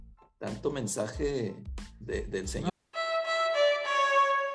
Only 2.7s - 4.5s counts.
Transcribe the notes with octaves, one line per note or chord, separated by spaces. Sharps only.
E5
E5
D5
C#5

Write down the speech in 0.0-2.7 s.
mensaje del señor.